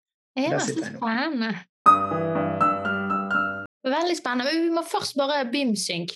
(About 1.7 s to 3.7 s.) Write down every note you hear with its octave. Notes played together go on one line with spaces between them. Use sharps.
G2 D#6
E3
G2
G2 E6
G3 F6
G2 E6
F6
G2 E6